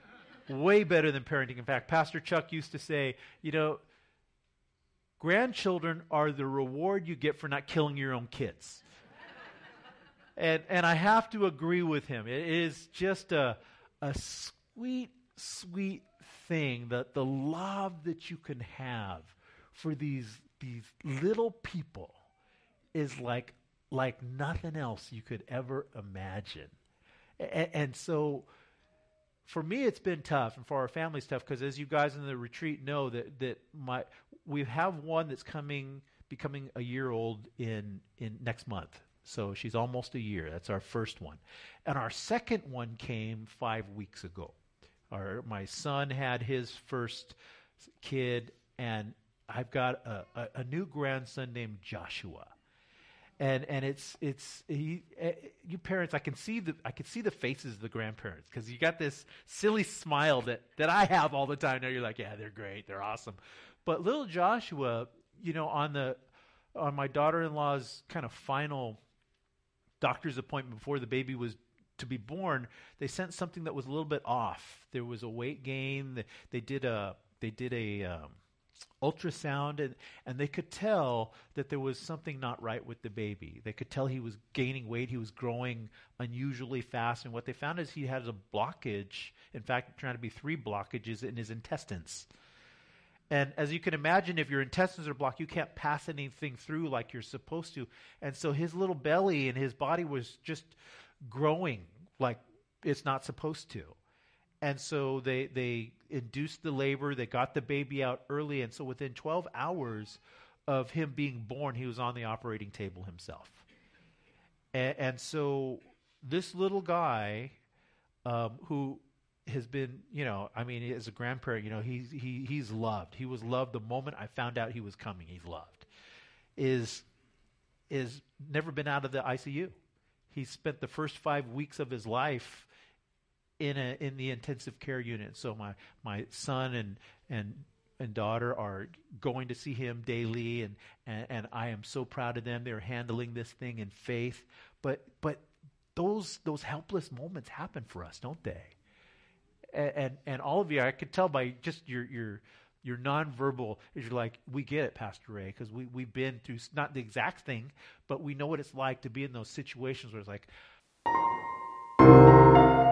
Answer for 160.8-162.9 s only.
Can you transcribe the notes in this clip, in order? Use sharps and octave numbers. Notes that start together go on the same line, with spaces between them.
A#5
C6
C2 C3 D#3 C6
A#5
F5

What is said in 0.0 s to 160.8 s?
way better than parenting. In fact, Pastor Chuck used to say, you know, grandchildren are the reward you get for not killing your own kids. and, and I have to agree with him. It is just a, a sweet, sweet thing that the love that you can have for these, these little people is like, like nothing else you could ever imagine. And, so, for me it's been tough and for our family it's tough because as you guys in the retreat know that that my we have one that's coming becoming a year old in in next month. So she's almost a year. That's our first one. And our second one came five weeks ago. Our my son had his first kid and i've got a, a, a new grandson named joshua and and it's it's he, uh, you parents I can see the I can see the faces of the grandparents because you got this silly smile that that I have all the time. Now you're like, yeah, they're great, they're awesome, but little Joshua, you know, on the on my daughter-in-law's kind of final doctor's appointment before the baby was to be born, they sent something that was a little bit off. There was a weight gain. They did a they did a um, ultrasound and, and they could tell that there was something not right with the baby. They could tell he was gaining weight, he was growing unusually fast, and what they found is he had a blockage, in fact, trying to be three blockages in his intestines. And as you can imagine, if your intestines are blocked, you can't pass anything through like you're supposed to. And so his little belly and his body was just growing like it's not supposed to. And so they, they induced the labor. They got the baby out early. And so within 12 hours of him being born, he was on the operating table himself. And, and so this little guy um, who has been, you know, I mean, as a grandparent, you know, he's, he, he's loved. He was loved the moment I found out he was coming. He's loved. Is, is never been out of the ICU. He spent the first five weeks of his life in a in the intensive care unit. So my my son and and and daughter are going to see him daily and, and, and I am so proud of them. They're handling this thing in faith. But but those those helpless moments happen for us, don't they? And and, and all of you, I could tell by just your your your nonverbal is you're like, we get it, Pastor Ray, because we, we've been through not the exact thing, but we know what it's like to be in those situations where it's like,